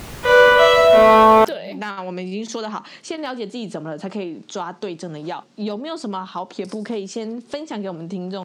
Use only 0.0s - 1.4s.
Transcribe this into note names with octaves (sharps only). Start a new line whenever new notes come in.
B4 D5
E5
A3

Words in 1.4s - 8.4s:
对。那我们已经说得好，先了解自己怎么了，才可以抓对症的药。有没有什么好撇步可以先分享给我们听众？